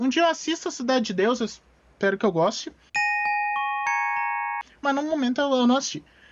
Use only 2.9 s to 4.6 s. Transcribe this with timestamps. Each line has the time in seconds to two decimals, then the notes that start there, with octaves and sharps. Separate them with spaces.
2.95 G#5 A#6 D#7
3.25 G#5
3.56 C#6
3.86 A#5 G#6 C#7
4.16 A#5